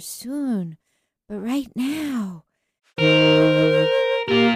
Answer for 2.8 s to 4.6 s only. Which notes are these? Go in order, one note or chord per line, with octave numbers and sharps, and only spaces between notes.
D#3 A#4 C5
A#3 F4 G4 A#4